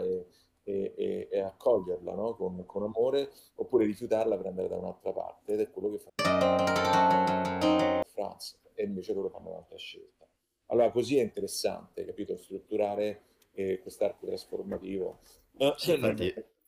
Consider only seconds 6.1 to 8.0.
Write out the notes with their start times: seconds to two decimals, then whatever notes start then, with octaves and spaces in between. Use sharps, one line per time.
6.19 D5
6.25 F#2 D#5
6.41 C4
6.59 C4
6.67 A#4
6.76 F#2 A4
6.85 G4
6.93 F#2 F#4
7.11 F#3
7.27 F#2
7.45 F#2
7.61 C4 D#4
7.79 F#3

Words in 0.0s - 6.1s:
e, e- e- e accoglierla no? con, con amore oppure rifiutarla per andare da un'altra parte ed è quello che fa